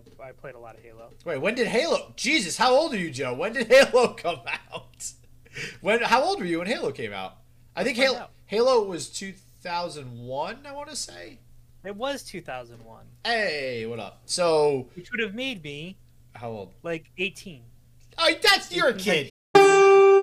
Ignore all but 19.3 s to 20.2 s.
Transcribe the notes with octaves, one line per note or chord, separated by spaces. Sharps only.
G4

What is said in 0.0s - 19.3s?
I, I played a lot of Halo. Wait, when did Halo? Jesus, how old are you, Joe? When did Halo come out? When? How old were you when Halo came out? I think Halo out. Halo was two thousand one. I want to say. It was 2001, Hey, what up? So, which would have made me how old? like 18. Oh, that's you're a kid.